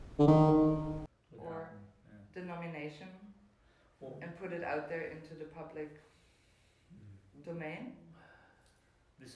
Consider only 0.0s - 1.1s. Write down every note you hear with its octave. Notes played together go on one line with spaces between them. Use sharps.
D3
D#3